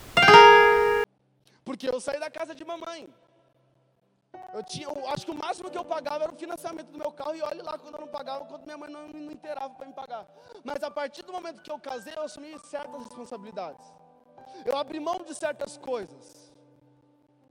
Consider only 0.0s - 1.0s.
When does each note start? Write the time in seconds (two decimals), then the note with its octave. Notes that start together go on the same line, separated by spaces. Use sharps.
0.17 F5
0.22 G5
0.28 G#4
0.33 A#4